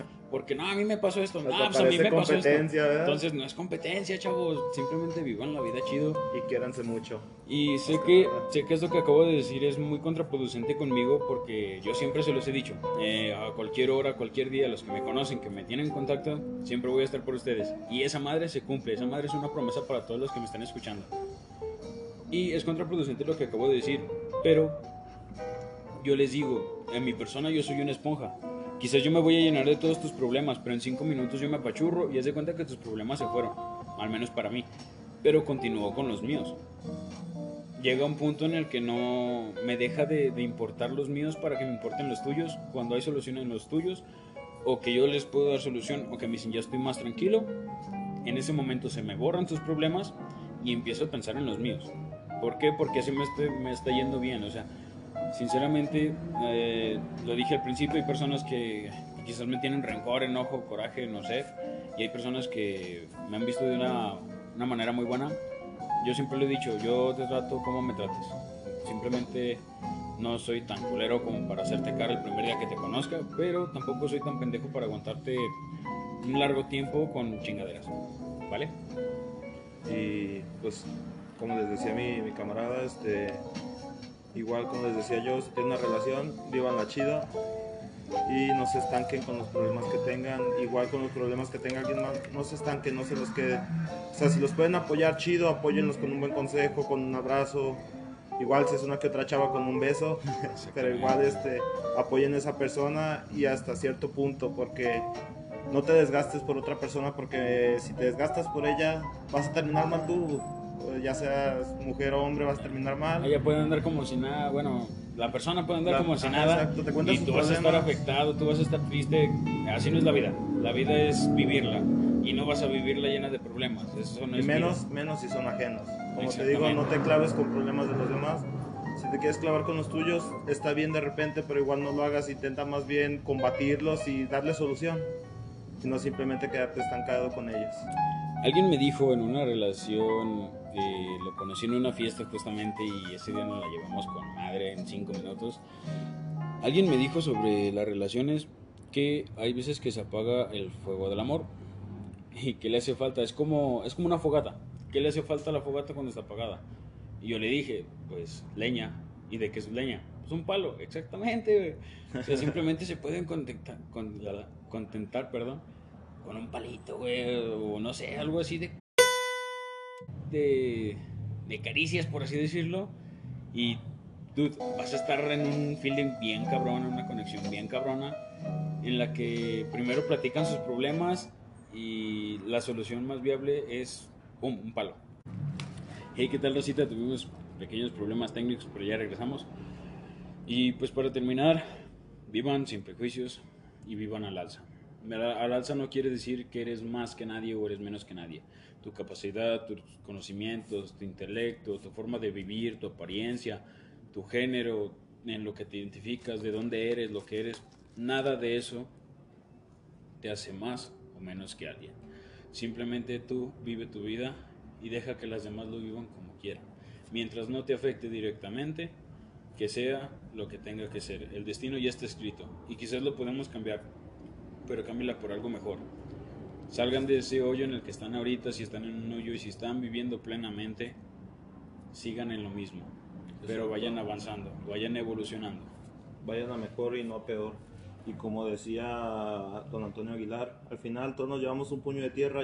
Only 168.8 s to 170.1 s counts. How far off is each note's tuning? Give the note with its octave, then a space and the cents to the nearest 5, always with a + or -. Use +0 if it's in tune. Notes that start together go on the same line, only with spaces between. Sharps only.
B4 +20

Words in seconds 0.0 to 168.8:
Porque no, a mí me pasó esto, no, pues a mí me pasó esto. Entonces no es competencia, chavos, simplemente vivan la vida chido. Y quiéranse mucho. Y sé que, sé que esto que acabo de decir es muy contraproducente conmigo porque yo siempre se los he dicho, eh, a cualquier hora, cualquier día, los que me conocen, que me tienen en contacto, siempre voy a estar por ustedes. Y esa madre se cumple, esa madre es una promesa para todos los que me están escuchando. Y es contraproducente lo que acabo de decir, pero yo les digo, en mi persona yo soy una esponja. Quizás yo me voy a llenar de todos tus problemas, pero en cinco minutos yo me apachurro y haz de cuenta que tus problemas se fueron, al menos para mí. Pero continúo con los míos. Llega un punto en el que no me deja de, importar los míos para que me importen los tuyos, cuando hay solución en los tuyos, o que yo les puedo dar solución, o que me dicen ya estoy más tranquilo. En ese momento se me borran tus problemas y empiezo a pensar en los míos. ¿Por qué? Porque así me, me está yendo bien. O sea, sinceramente, eh, lo dije al principio, hay personas que quizás me tienen rencor, enojo, coraje, no sé. Y hay personas que me han visto de una, una manera muy buena. Yo siempre le he dicho, yo te trato como me trates. Simplemente no soy tan culero como para hacerte cara el primer día que te conozca, pero tampoco soy tan pendejo para aguantarte un largo tiempo con chingaderas. ¿Vale? Y pues como les decía mi, mi camarada, este, igual como les decía yo, si tienen una relación, vivan la chida y no se estanquen con los problemas que tengan, igual con los problemas que tenga alguien más, no se estanquen, no se los quede. O sea, si los pueden apoyar chido, apóyenlos con un buen consejo, con un abrazo, igual si es una que otra chava con un beso, pero igual este, apoyen a esa persona y hasta cierto punto, porque no te desgastes por otra persona, porque si te desgastas por ella, vas a terminar mal tú ya seas mujer o hombre, vas a terminar mal. Ella puede andar como si nada, bueno, la persona puede andar como si nada. y tú vas a estar afectado, tú vas a estar triste. Así no es la vida. La vida es vivirla. Y no vas a vivirla llena de problemas. Eso no y menos, menos si son ajenos. Como te digo, no te claves con problemas de los demás. Si te quieres clavar con los tuyos, está bien de repente, pero igual no lo hagas. Intenta más bien combatirlos y darle solución. Y no simplemente quedarte estancado con ellos. Alguien me dijo en una relación lo conocí en una fiesta justamente y ese día nos la llevamos con madre en cinco minutos. Alguien me dijo sobre las relaciones que hay veces que se apaga el fuego del amor y que le hace falta, es como, es como una fogata. ¿Qué le hace falta a la fogata cuando está apagada? Y yo le dije, pues leña. ¿Y de qué es leña? Pues un palo, exactamente, güey. O sea, simplemente se pueden contentar, con, un palito, güey, o no sé, algo así